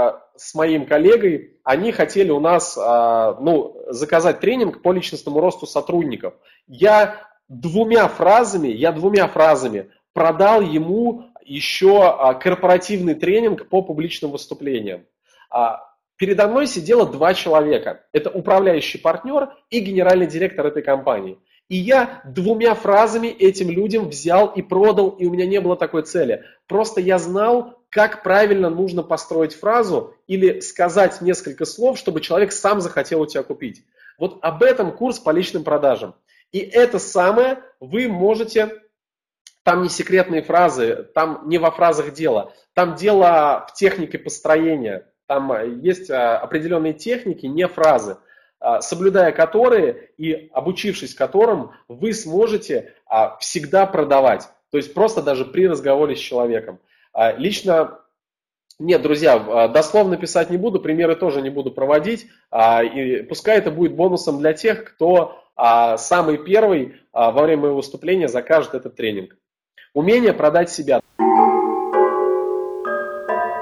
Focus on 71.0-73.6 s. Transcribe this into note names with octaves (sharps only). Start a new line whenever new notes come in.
E4 F#4 G5 A5
G4 A4 G5 G#5
F#4 G#4 A4 C5 D5 G#5
D5 D#6
A4 C#5 D#5 F5 B5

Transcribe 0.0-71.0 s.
с моим коллегой. Они хотели у нас ну, заказать тренинг по личностному росту сотрудников. Я двумя фразами, я двумя фразами продал ему еще корпоративный тренинг по публичным выступлениям. Передо мной сидело два человека. Это управляющий партнер и генеральный директор этой компании. И я двумя фразами этим людям взял и продал, и у меня не было такой цели. Просто я знал, как правильно нужно построить фразу или сказать несколько слов, чтобы человек сам захотел у тебя купить. Вот об этом курс по личным продажам. И это самое вы можете Там не секретные фразы, там не во фразах дело. Там дело в технике построения. Там есть определенные техники, не фразы, соблюдая которые и обучившись которым, вы сможете всегда продавать. То есть просто даже при разговоре с человеком. Лично нет, друзья, дословно писать не буду, примеры тоже не буду проводить. И пускай это будет бонусом для тех, кто самый первый во время моего выступления закажет этот тренинг. Умение продать себя.